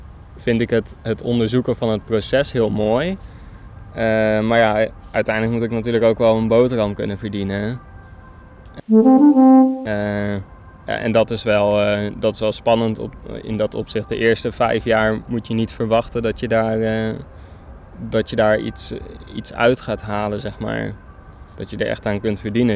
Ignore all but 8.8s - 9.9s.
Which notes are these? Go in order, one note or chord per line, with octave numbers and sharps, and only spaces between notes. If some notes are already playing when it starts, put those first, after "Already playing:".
A3
C4
D4
C4